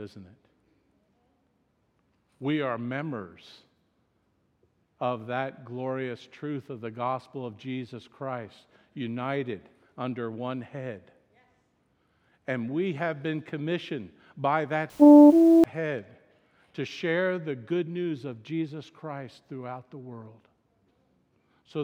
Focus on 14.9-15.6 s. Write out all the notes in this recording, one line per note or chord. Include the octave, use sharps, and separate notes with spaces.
D4
E4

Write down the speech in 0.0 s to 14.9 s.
isn't it? We are members of that glorious truth of the gospel of Jesus Christ, united under one head. And we have been commissioned by that